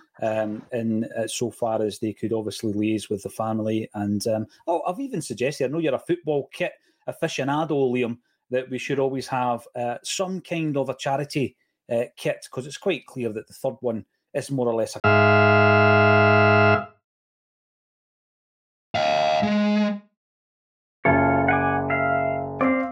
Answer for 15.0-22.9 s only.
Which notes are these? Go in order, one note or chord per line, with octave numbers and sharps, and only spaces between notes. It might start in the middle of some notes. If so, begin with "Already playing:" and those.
G#2 E5 F5
D#5 F5
G#3
F#1 F4 A4 C#5
F#5 G#5 D6
E5 F5
C4 D5 F5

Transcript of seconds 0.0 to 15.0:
um, in uh, so far as they could obviously liaise with the family. And um, oh, I've even suggested, I know you're a football kit aficionado, Liam, that we should always have uh, some kind of a charity uh, kit because it's quite clear that the third one is more or less a